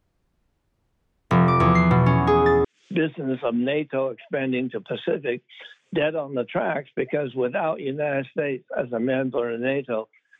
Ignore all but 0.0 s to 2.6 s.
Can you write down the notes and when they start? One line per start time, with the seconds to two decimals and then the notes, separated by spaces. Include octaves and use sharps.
1.31 F1
1.48 D6
1.60 E2
1.75 C7
1.91 B2
2.06 C#4
2.27 G#4
2.46 A6